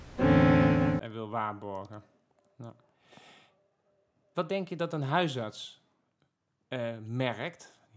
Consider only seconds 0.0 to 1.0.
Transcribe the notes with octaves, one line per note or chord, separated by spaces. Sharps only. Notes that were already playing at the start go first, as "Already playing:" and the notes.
E2 A2 D3 C4 C#4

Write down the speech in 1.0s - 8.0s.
er wil waarborgen. Wat denk je dat een huisarts eh, merkt?